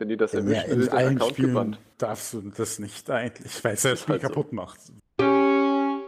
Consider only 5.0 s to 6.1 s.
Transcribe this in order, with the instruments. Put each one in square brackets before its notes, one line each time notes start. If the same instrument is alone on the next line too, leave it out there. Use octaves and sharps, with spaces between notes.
[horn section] C#4 [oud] G4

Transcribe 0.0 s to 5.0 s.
Wenn die das Ja, erwischen, in wird dein allen Account Spielen gebannt. darfst du das nicht eigentlich, weil es das Ist Spiel halt so. kaputt macht.